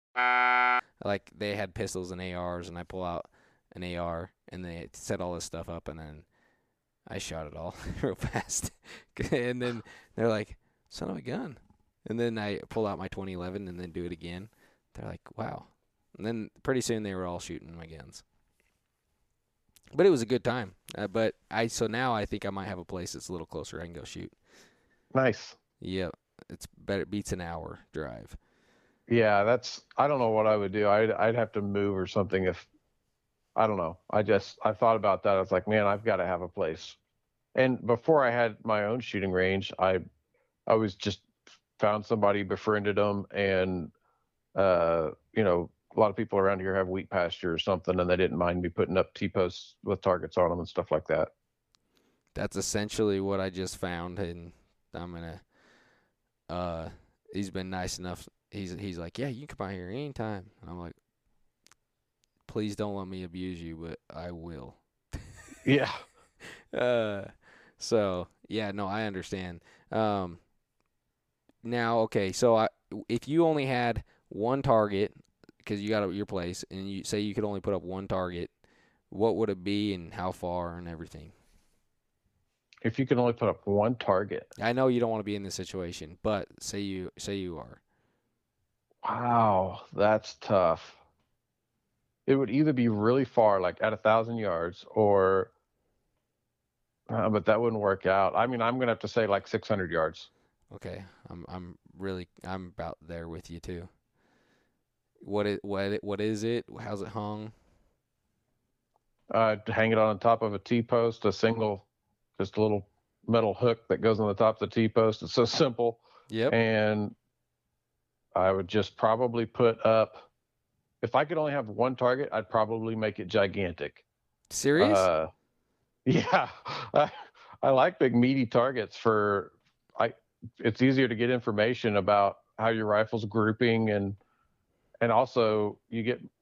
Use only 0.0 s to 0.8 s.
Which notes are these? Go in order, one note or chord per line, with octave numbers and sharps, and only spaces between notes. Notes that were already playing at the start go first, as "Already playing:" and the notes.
B2